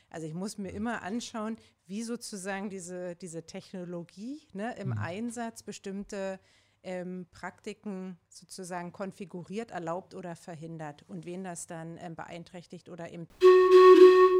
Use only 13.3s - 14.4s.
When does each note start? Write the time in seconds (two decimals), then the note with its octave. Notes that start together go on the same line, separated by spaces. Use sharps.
13.42 F#4
13.71 F#4
13.96 E4
13.99 F#4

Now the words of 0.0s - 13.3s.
Also ich muss mir immer anschauen, wie sozusagen diese, diese Technologie ne, im mhm. Einsatz bestimmte ähm, Praktiken sozusagen konfiguriert, erlaubt oder verhindert und wen das dann ähm, beeinträchtigt oder eben